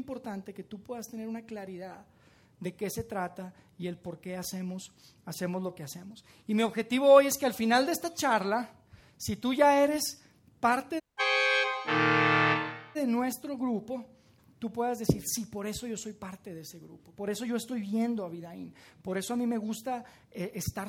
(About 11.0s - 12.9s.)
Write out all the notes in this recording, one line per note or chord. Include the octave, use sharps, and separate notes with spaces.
G#4 C5 G5 C#6
A#2 D#3 A4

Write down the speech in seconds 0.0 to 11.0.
importante que tú puedas tener una claridad de qué se trata y el por qué hacemos, hacemos lo que hacemos. Y mi objetivo hoy es que al final de esta charla, si tú ya eres parte